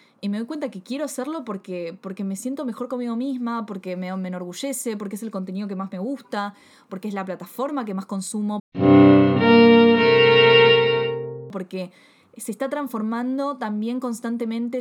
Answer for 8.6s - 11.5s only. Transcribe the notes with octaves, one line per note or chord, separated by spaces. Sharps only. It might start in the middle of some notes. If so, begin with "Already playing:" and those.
G2 C3 D4
A#3 A#4
C3 A3 A#4